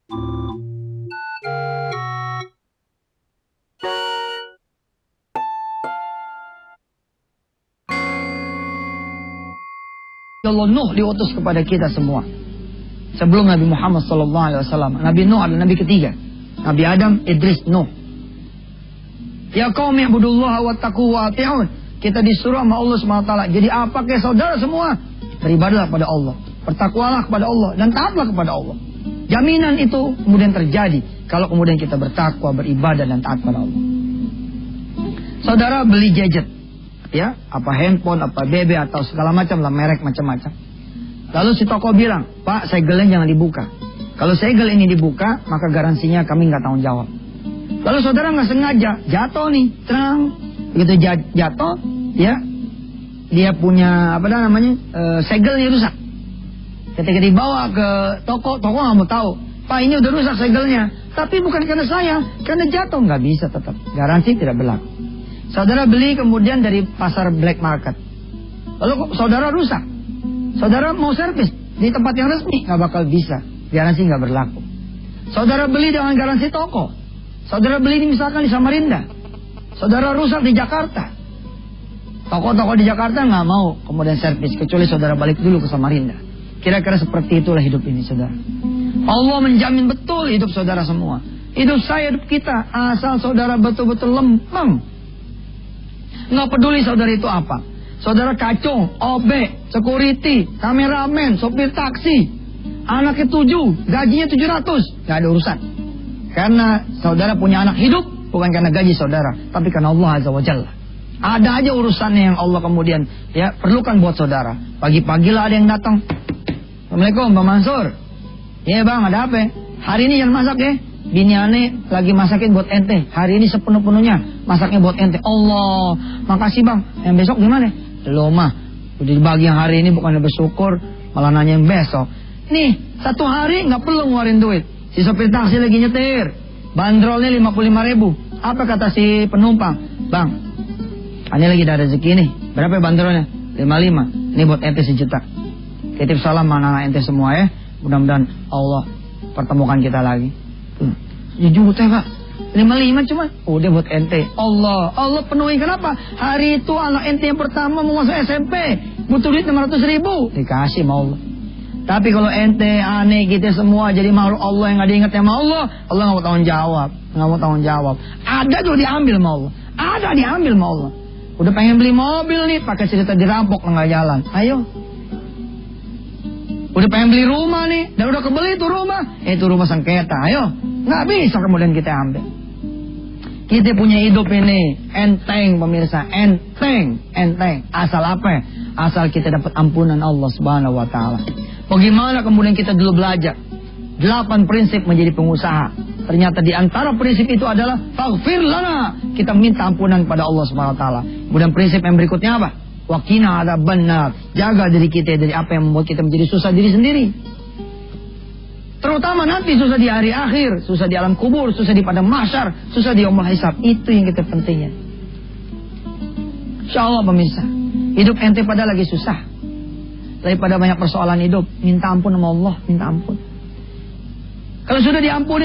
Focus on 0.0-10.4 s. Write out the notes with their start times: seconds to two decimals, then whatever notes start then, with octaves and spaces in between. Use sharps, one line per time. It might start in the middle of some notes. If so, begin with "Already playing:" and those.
0.12 D2 A2 C4 E4 F4 D6
0.54 A#2
1.11 A5 F#6
1.44 C#3 A#4 F5 G5 F6
1.92 B2 F#5 C#6 E6 A#6
3.83 F#4 A#4 C#5 A#5 F#6
5.35 A5
5.84 F5
7.89 F2 B3 C#4 C#6 C7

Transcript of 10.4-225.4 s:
Allah Nuh diutus kepada kita semua. Sebelum Nabi Muhammad SAW, Nabi Nuh adalah Nabi ketiga. Nabi Adam, Idris, Nuh. Ya kaum ibudullah wa taqu wa. Kita disuruh sama Allah SWT. Jadi apa ke saudara semua? Beribadahlah kepada Allah. Bertakwalah kepada Allah. Dan taatlah kepada Allah. Jaminan itu kemudian terjadi. Kalau kemudian kita bertakwa, beribadah dan taat kepada Allah. Saudara beli gadget, ya, apa handphone, apa BB atau segala macam lah merek macam-macam. Lalu si toko bilang, Pak, segelnya jangan dibuka. Kalau segel ini dibuka, maka garansinya kami nggak tanggung jawab. Lalu saudara nggak sengaja jatuh nih, terang, begitu jatuh, ya, dia punya apa namanya, e, segelnya rusak. Ketika dibawa ke toko, toko nggak mau tahu, Pak ini udah rusak segelnya. Tapi bukan karena saya, karena jatuh nggak bisa tetap. Garansi tidak berlaku. Saudara beli kemudian dari pasar black market. Lalu saudara rusak. Saudara mau servis di tempat yang resmi nggak bakal bisa. Garansi nggak berlaku. Saudara beli dengan garansi toko. Saudara beli ini misalkan di Samarinda. Saudara rusak di Jakarta. Toko-toko di Jakarta nggak mau kemudian servis kecuali saudara balik dulu ke Samarinda. Kira-kira seperti itulah hidup ini saudara. Allah menjamin betul hidup saudara semua. Hidup saya, hidup kita. Asal saudara betul-betul lempeng Nggak peduli saudara itu apa. Saudara kacung, OB, security, kameramen, sopir taksi. Anaknya tujuh, gajinya tujuh ratus. Nggak ada urusan. Karena saudara punya anak hidup, bukan karena gaji saudara. Tapi karena Allah Azza wa Jalla. Ada aja urusannya yang Allah kemudian ya perlukan buat saudara. Pagi-pagi lah ada yang datang. Assalamualaikum Bang Mansur. Iya bang ada apa? Hari ini yang masak ya? Bini ane lagi masakin buat ente. Hari ini sepenuh-penuhnya masaknya buat ente. Allah, makasih bang. Yang besok gimana? Belum mah. Udah dibagi yang hari ini bukan bersyukur, malah nanya yang besok. Nih, satu hari nggak perlu ngeluarin duit. Si sopir taksi lagi nyetir. Bandrolnya 55 ribu. Apa kata si penumpang? Bang, ini lagi ada rezeki nih. Berapa bandrolnya? 55. Ini buat ente sejuta. Titip salam mana ente semua ya. Mudah-mudahan Allah pertemukan kita lagi. Jujur teh pak. Lima lima cuma udah buat ente. Allah, Allah penuhi kenapa? Hari itu anak ente yang pertama masuk SMP, butuh duit 600 ribu, dikasih mau Allah. Tapi kalau ente aneh gitu semua jadi makhluk Allah yang gak diingat sama Allah, Allah gak mau tanggung jawab. nggak mau tanggung jawab. Ada tuh diambil mau Allah. Ada diambil mau Allah. Udah pengen beli mobil nih, pakai cerita dirampok nggak jalan. Ayo. Udah pengen beli rumah nih, dan udah kebeli itu rumah. Eh, itu rumah sengketa. Ayo. Nggak bisa kemudian kita ambil. Kita punya hidup ini enteng pemirsa, enteng, enteng. Asal apa? Asal kita dapat ampunan Allah Subhanahu wa taala. Bagaimana kemudian kita dulu belajar? Delapan prinsip menjadi pengusaha. Ternyata di antara prinsip itu adalah faghfir lana. Kita minta ampunan pada Allah Subhanahu wa taala. Kemudian prinsip yang berikutnya apa? Wakina ada benar. Jaga diri kita dari apa yang membuat kita menjadi susah diri sendiri. Terutama nanti susah di hari akhir, susah di alam kubur, susah di padang mahsyar, susah di umur hisab. Itu yang kita pentingnya. Insya Allah pemirsa, hidup ente pada lagi susah. Daripada banyak persoalan hidup, minta ampun sama Allah, minta ampun. Kalau sudah diampuni